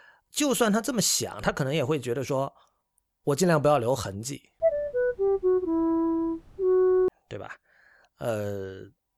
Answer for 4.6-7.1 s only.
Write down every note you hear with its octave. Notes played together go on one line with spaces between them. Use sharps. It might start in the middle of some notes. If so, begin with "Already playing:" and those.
E5
D5
B4
G4
F#4
F#4
E4
G4
F#4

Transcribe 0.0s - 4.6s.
就算他这么想，他可能也会觉得说，我尽量不要留痕迹，